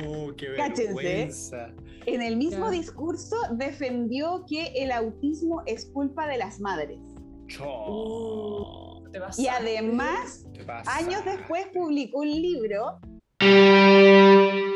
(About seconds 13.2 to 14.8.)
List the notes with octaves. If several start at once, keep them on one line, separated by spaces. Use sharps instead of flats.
G3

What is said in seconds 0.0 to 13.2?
qué cáchense, en el mismo discurso defendió que el autismo es culpa de las madres. Y además, años después publicó un libro